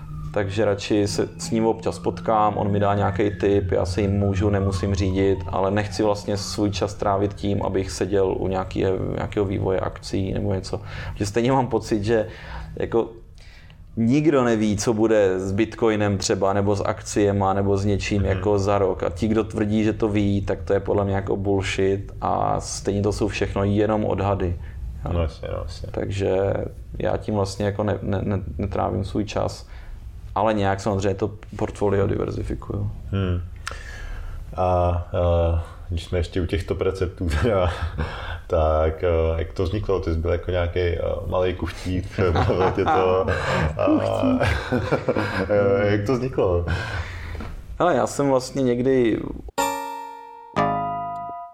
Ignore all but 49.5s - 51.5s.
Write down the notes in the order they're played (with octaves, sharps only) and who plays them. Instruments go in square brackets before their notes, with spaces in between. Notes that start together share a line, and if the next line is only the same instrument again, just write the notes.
[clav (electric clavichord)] C#4 [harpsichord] A#4 A5 D6
[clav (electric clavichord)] G#1 G#3 D5 [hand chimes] F5 B5 D#6